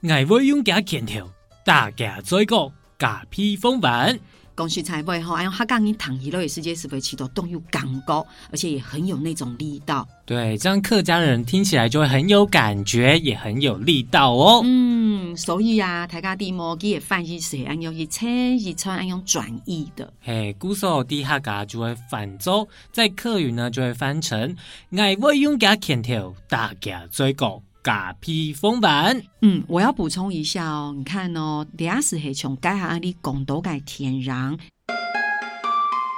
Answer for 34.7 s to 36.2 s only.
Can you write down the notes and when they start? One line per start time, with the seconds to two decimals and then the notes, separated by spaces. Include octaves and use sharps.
34.89 F5
35.14 G#5
35.42 F5
35.64 D6
35.92 C6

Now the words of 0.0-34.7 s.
爱要用大家做个。嘎批封完，恭喜财位哈！哎呦，他刚你躺一楼也世界是不是起到动有感高，而且也很有那种力道。对，这样客家人听起来就会很有感觉，也很有力道哦。嗯，所以啊，台家地摩给也翻译是按用一车一车按用转译的。嘿，古时候地下嘎就会反走，在客语呢就会翻成爱我用家牵头，大家追高。嘎批封板，嗯，我要补充一下哦，你看哦，第二是黑从改下你讲都改天然